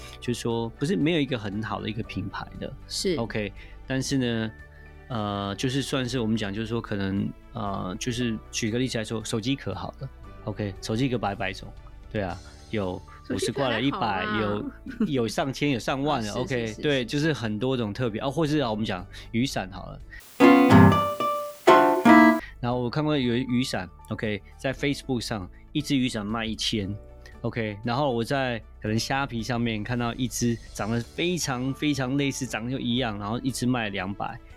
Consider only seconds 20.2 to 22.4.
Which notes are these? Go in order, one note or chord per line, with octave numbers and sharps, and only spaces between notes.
B3 C#4 D#4 F4
E2 G2 A#2 C4
D5
D5
D4 F4 F#4 C5 E5 F#5
A#3 D#4 E4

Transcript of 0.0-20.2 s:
就是说不是没有一个很好的一个品牌的，是 OK，但是呢，呃，就是算是我们讲，就是说可能呃，就是举个例子来说，手机壳好了，OK，手机壳百百种，对啊，有。五十块了，一百有 有上千有上万的，OK，是是是是对，就是很多种特别啊，或是啊，我们讲雨伞好了，